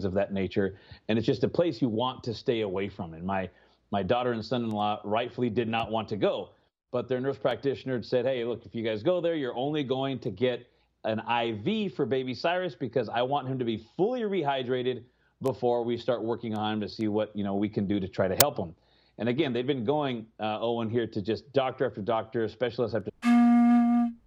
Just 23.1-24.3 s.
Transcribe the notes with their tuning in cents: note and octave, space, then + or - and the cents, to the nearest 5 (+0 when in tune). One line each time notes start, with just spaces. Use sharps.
A#3 +35